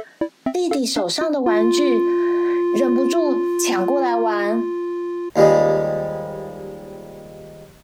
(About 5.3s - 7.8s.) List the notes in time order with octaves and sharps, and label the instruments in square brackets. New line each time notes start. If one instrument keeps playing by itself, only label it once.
[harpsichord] D#2 F3 G3 G#3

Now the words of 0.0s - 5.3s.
弟弟手上的玩具忍不住抢过来玩。